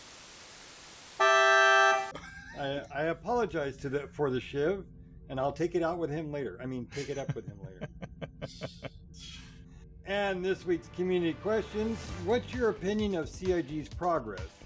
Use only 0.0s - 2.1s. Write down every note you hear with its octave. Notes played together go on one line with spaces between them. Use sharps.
G4 E5 G5 A5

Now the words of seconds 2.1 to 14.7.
I, I apologize to the for the Shiv, and I'll take it out with him later. I mean, take it up with him later. And this week's community questions What's your opinion of CIG's progress?